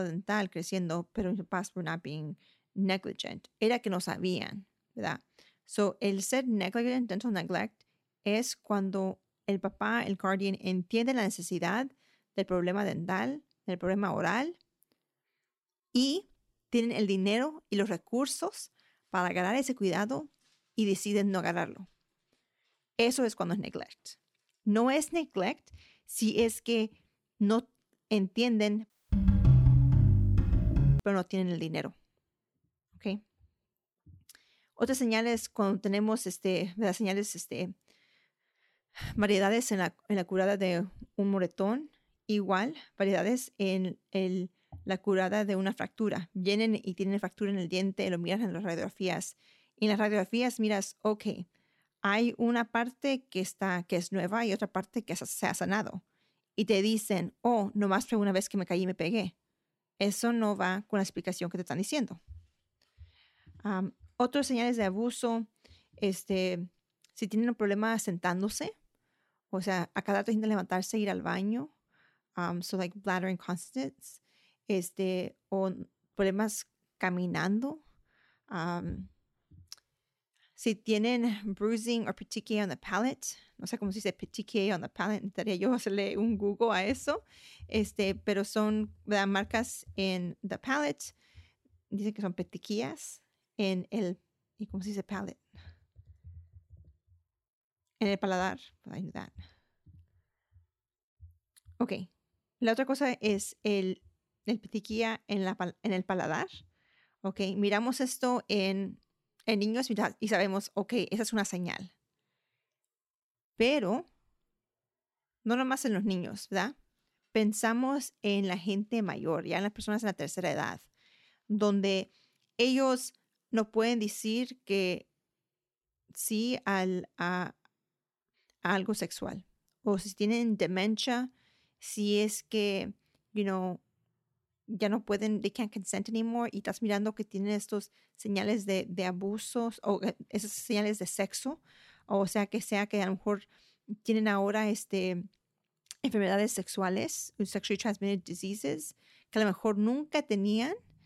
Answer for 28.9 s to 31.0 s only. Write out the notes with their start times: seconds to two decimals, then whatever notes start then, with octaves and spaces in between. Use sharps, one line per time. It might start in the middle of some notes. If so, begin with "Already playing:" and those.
29.12 G3
29.28 G2
29.45 C3
29.66 C#4
29.92 G1
30.38 C4
30.53 A1
30.76 C#3